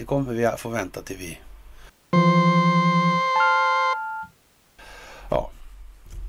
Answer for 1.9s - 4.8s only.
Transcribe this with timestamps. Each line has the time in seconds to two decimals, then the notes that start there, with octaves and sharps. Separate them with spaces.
2.13 E3 F3 C5
3.36 A5 F6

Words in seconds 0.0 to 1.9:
Det kommer vi få vänta till vi...